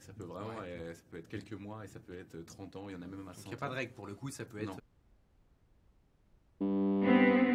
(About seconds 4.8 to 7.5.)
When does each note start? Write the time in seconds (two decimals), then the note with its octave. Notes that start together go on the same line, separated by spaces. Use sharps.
6.60 G2
7.04 B3 C4